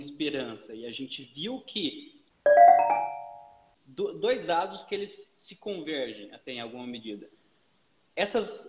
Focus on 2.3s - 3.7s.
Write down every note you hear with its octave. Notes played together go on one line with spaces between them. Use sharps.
D5
F5
F#5
A#5
G#5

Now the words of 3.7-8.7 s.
do, dois dados que eles se convergem até em alguma medida essas,